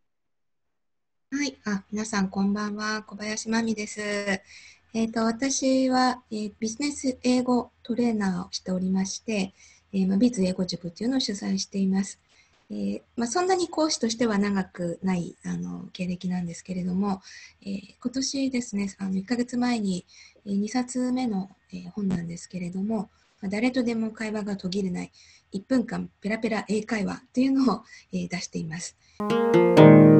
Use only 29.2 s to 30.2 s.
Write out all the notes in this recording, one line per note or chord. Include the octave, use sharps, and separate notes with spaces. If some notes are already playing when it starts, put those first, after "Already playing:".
Already playing: G#3
A#3
F3
A#2 D#3 G#3 D#4 A#4 D5